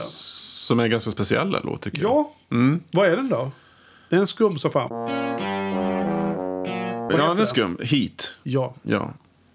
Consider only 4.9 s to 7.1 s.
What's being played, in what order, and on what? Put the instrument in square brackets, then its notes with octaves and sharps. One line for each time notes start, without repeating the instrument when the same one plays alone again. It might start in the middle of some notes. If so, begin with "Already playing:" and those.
Already playing: [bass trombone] A#2
[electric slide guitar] C#4
[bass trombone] G2 [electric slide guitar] G3
[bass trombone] F#2
E2
F#2
[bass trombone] A#2 [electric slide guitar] F#3